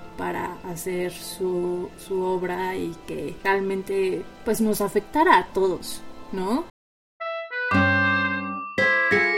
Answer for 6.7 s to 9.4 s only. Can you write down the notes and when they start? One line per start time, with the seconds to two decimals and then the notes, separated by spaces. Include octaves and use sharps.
7.21 E5
7.51 B4
7.71 G2 C#4 C5 D6
8.78 E4 C5 B6
9.11 F4 G#4 A#6 C#7